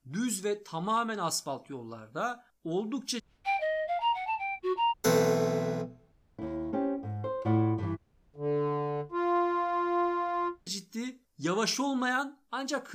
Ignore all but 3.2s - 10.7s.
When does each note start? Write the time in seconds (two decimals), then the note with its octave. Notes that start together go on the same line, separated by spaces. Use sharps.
3.45 G5
3.60 D#5
3.87 F5
4.00 A#5
4.14 F#5
4.26 A5
4.38 G5
4.62 F#4
4.76 A#5
5.04 B1 E3 A3 C4 A4 F#5
6.38 D#2 E4
6.73 C4 C#4 G4
7.03 G#2
7.24 C5
7.45 A2 E4 F4 D5 F#5
7.78 G2 E3
8.36 D3
9.12 F4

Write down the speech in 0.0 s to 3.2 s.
düz ve tamamen asfalt yollarda oldukça